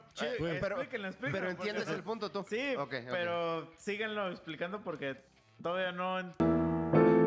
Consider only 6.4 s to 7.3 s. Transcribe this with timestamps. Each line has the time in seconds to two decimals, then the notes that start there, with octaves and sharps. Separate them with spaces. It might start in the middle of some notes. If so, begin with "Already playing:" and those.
Already playing: E2 E3 A#3 E4
6.93 E3 A3 C4 F4 A4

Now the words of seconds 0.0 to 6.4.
Che, Güey, pero- explíquenlo, explíquenlo, Pero porque- entiendes el punto tú. Sí, Ok, ok. pero síganlo explicando porque todavía no,